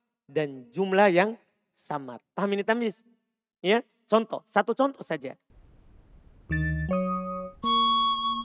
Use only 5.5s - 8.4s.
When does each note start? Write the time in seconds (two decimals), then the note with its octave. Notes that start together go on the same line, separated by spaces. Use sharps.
6.50 D2 D#3 A6
6.89 F#3 C#5 D#6
7.64 A#3 C#6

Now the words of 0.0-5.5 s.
dan jumlah yang samar. Paham ini tamis? Ya, contoh, satu contoh saja.